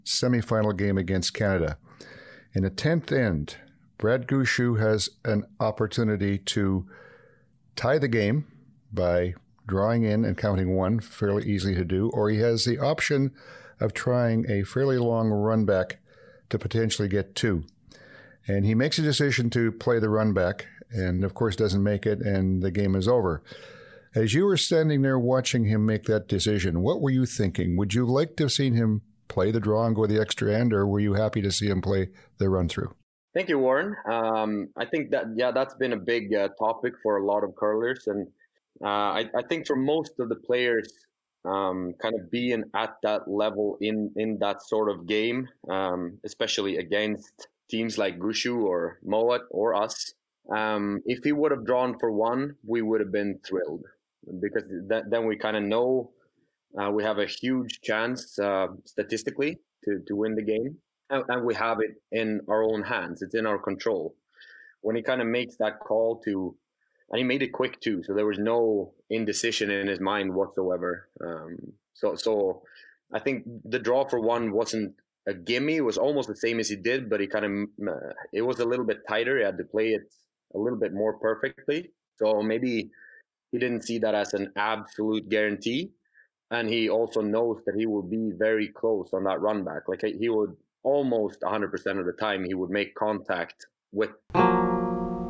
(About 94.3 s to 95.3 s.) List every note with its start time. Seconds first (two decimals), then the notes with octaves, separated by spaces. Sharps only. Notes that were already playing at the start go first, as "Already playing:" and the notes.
94.34 F3 F#3 A#3